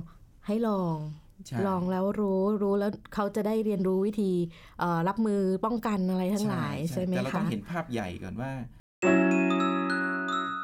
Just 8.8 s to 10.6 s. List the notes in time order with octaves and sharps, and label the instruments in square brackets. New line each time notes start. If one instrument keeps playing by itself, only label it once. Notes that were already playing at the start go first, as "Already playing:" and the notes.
[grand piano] F#3 C#4 E4 [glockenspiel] E7
[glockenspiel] D#7
D#6
E6
F#6
D#6
E6